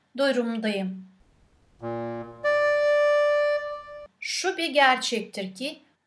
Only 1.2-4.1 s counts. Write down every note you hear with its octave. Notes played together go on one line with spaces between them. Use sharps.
A#2
D5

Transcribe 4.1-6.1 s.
Şu bir gerçektir ki